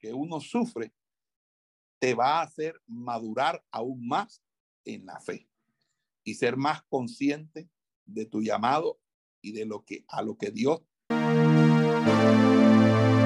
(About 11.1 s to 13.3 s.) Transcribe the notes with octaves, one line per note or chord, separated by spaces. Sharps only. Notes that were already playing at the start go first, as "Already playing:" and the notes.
Already playing: D#3 A#3 A#4
A#4
A2 A3 C4 D5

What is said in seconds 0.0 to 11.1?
que uno sufre te va a hacer madurar aún más en la fe y ser más consciente de tu llamado y de lo que a lo que Dios